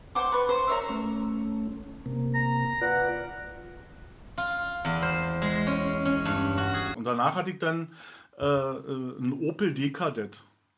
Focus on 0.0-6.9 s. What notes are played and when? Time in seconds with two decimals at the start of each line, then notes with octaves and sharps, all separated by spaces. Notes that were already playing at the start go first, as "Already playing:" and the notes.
0.15 C5 F#5 C6 D6
0.32 B4 C#6
0.49 C5
0.67 A#4 C#5 E5
0.89 A3 C#4
2.06 C3 A#3
2.34 A#5
2.82 F4 B4 D5 F#5
4.38 F4
4.85 E2
5.02 C5
5.42 G#3
5.67 C#4
6.05 C#4
6.25 G2
6.58 F#4
6.74 G#4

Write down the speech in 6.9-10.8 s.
Und danach hatte ich dann äh, äh ein Opel Dekadett.